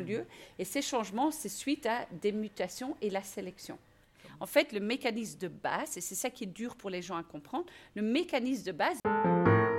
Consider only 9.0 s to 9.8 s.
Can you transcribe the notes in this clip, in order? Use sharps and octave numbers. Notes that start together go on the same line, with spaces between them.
G#3 A4
F3
A2 A#4